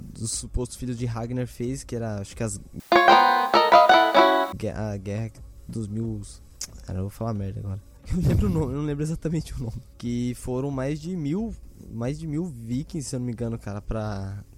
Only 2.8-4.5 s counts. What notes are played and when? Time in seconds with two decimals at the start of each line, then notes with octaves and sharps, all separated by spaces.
2.92 F4 C#5
3.08 B3 A#4 C5 G5
3.54 A4 A#4 D#5
3.72 D#5 F5 B5
3.89 E4 A4 F#5
4.15 C#4 E4 F#4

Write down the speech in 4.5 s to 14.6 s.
a guerra dos mil. Cara, eu vou falar merda agora. Eu não lembro o nome, eu não lembro exatamente o nome. Que foram mais de mil. Mais de mil vikings, se eu não me engano, cara, pra,